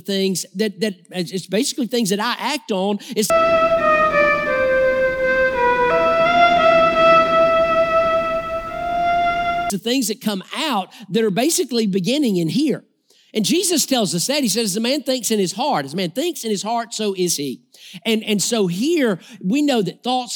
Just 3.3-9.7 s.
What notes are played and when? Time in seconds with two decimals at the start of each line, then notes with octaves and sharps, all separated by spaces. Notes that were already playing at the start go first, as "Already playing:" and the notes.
Already playing: E5
3.80 D#5
4.14 D5
4.50 C5
5.20 C5
5.56 B4
5.90 E5
6.25 F5
6.61 E5
6.97 E5
7.31 E5
8.72 F5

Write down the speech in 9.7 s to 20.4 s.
the things that come out that are basically beginning in here. And Jesus tells us that. He says, as a man thinks in his heart, as a man thinks in his heart, so is he. And, and so here we know that thoughts